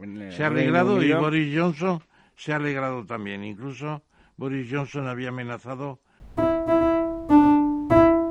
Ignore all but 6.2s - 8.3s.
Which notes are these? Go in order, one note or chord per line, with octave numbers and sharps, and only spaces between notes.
E4
E4
D4
E4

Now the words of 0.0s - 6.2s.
eh, se ha alegrado y Boris Johnson se ha alegrado también. Incluso Boris Johnson había amenazado